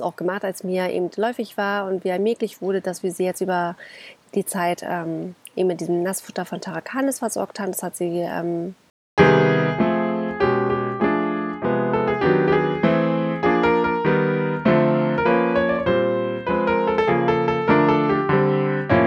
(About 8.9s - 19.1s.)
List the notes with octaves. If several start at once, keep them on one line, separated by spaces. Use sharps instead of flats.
C3 D#3 G3 B3 G#4
F3 A3 C4
B2 G#3 C#4 G4
G4
F3 A3 D4 G#4
C3 F3 G#3 B3
A4
G#4
D#3 F#3 B3 D4 G4
G4
G#4
E3 A3 C4
F3 A#3 D4 G#4
A#4
A#4
D#3 G3 B3
D3 F3 A3 C4
A#4
F3 A#3 C#4 B4
C#5
D5
C#5
A#2 G3 C4 C5
F3 G#3 C4 B4
A#4
A4
A4
C#3 F3 A#3 G#4
A4
A4
D3 F3 A3 D4 A#4
A4
G4
D3 G3 C4
A2 F3 A#3 C#4